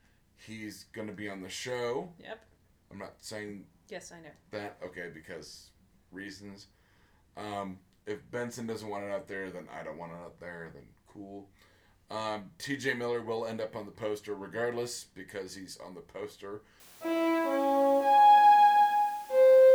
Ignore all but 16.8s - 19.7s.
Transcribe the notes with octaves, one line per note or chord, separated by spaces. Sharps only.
E4
C#4
G#5
C5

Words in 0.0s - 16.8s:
he's gonna be on the show. Yep. I'm not saying Yes, I know. that okay because reasons. Um, if Benson doesn't want it out there, then I don't want it out there. Then cool. Um, T.J. Miller will end up on the poster regardless because he's on the poster.